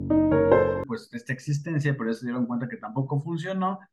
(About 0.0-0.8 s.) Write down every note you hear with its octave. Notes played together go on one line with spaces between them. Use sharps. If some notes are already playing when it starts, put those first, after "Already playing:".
Already playing: F#1
D#4
F#1 A#4 C#5
A4 C5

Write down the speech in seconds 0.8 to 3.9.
pues esta existencia, pero ya se dieron cuenta que tampoco funcionó